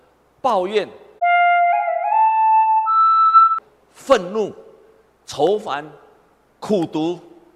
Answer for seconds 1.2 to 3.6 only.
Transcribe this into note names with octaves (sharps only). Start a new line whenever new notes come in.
F5
G#5
F5
E5
F5
G#5
A5
E6